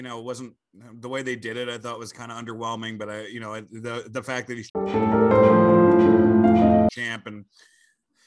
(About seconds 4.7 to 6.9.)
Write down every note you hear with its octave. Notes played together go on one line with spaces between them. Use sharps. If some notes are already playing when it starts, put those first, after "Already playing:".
G3 A4
A2 A4
G3 A#4
A2 C5
F3
F3
A2
A2
A2
F2 F5
F2 D#5